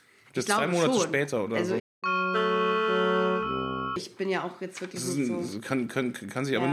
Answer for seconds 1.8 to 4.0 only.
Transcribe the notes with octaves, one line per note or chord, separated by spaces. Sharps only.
F#3 C#6 F6 D#7
A3
F#3
C2 E6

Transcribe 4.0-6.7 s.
ich bin ja auch jetzt wirklich das ist so. kann, kann, kann sich aber Ja.